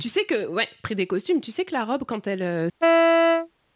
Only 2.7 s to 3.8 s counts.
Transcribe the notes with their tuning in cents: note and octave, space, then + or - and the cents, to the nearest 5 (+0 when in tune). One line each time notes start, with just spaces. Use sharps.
E4 +10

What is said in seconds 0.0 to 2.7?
Tu sais que, ouais, prix des costumes, tu sais que la robe, quand elle euh,